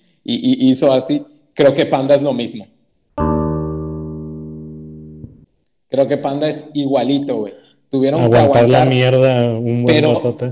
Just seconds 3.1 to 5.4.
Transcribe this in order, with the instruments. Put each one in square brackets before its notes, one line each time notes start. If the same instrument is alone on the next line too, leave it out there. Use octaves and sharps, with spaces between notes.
[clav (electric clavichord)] D#2 D4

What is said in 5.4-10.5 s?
Creo que Panda es igualito, güey. Tuvieron que aguantar la mierda un buen pero, ratote.